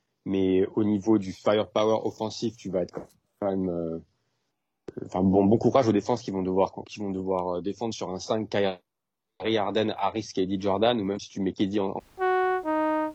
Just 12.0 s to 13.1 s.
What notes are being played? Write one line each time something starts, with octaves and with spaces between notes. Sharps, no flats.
F#4
D#4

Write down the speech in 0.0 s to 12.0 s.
Mais au niveau du firepower offensif, tu vas être quand même, euh, enfin, bon, bon courage aux défenses qui vont devoir, qui vont devoir euh, défendre sur un 5 Kyrie Harden, Harris, KD Jordan, ou même si tu mets KD en, en